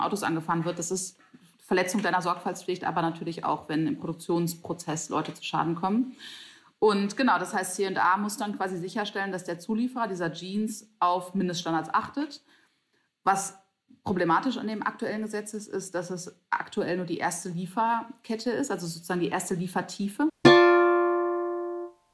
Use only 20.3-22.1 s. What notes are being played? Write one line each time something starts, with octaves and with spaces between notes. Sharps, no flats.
F4 D5 A5 C#6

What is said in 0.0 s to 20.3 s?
Autos angefahren wird. Das ist Verletzung deiner Sorgfaltspflicht, aber natürlich auch, wenn im Produktionsprozess Leute zu Schaden kommen. Und genau, das heißt, C&A muss dann quasi sicherstellen, dass der Zulieferer dieser Jeans auf Mindeststandards achtet. Was problematisch an dem aktuellen Gesetz ist, ist, dass es aktuell nur die erste Lieferkette ist, also sozusagen die erste Liefertiefe.